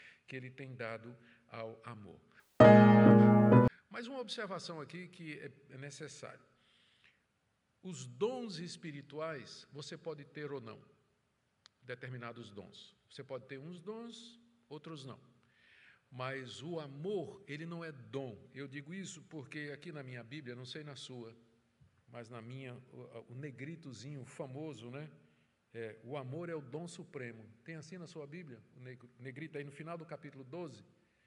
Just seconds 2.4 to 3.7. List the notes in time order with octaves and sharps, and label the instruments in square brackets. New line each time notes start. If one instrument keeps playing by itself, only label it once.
[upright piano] A#2 G#3 D#5
A#2 G#3
B2 B4